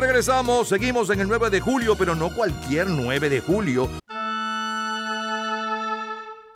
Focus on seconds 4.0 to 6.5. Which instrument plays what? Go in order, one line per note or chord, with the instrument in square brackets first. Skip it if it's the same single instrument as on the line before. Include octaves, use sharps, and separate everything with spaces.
[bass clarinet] A3 [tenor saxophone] A4 [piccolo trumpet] F#6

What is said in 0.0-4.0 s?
regresamos, seguimos en el 9 de julio, pero no cualquier 9 de julio,